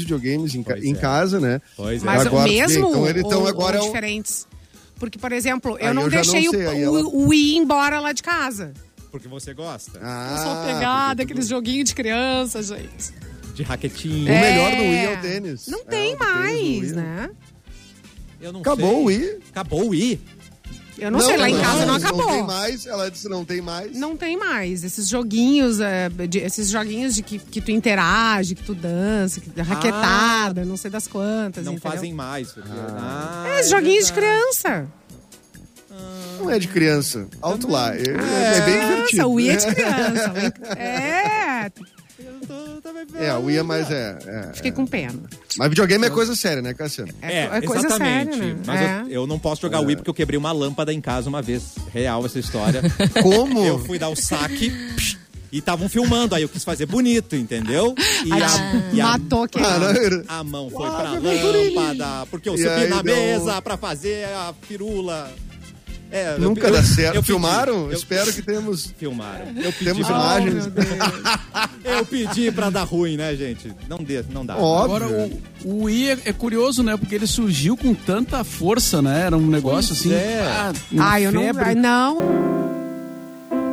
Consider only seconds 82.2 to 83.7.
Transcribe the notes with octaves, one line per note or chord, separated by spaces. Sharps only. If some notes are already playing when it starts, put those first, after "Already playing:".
Already playing: E3 G3 C#4 F4
C4 E4
C4 E4